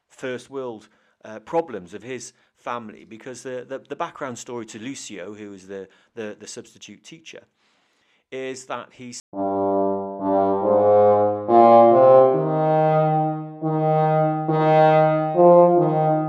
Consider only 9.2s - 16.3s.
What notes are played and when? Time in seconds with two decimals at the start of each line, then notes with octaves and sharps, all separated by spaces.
9.34 G2
10.20 G2
10.62 G#2
11.48 A#2
11.91 C3
12.34 D#3
13.63 D#3
14.49 D#3
15.34 F3
15.77 D#3